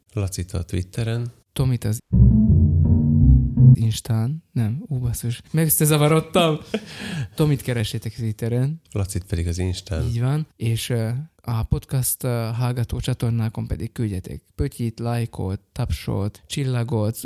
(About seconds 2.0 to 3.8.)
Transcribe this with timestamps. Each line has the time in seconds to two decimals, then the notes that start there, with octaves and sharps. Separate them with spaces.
2.13 C2 A#2 F#3
2.22 G3
2.31 A3
2.48 F2 D3
2.84 F#2 D3 A#3
3.20 C2 C3
3.57 C3 A#3